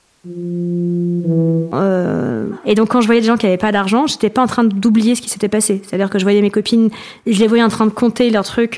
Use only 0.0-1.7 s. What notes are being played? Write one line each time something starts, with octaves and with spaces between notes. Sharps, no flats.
F3
E3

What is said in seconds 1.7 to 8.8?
Euh, et donc quand je voyais des gens qui avaient pas d'argent, j'étais pas en train d'oublier ce qui s'était passé. C'est-à-dire que je voyais mes copines, je les voyais en train de compter leurs trucs.